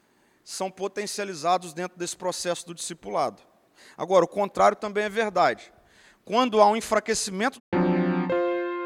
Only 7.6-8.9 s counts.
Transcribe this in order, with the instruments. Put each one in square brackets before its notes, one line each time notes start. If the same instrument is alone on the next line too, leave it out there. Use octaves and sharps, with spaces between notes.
[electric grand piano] F3 F#3 C4 D4
F4 C5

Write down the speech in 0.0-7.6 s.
são potencializados dentro desse processo do discipulado. Agora, o contrário também é verdade. Quando há um enfraquecimento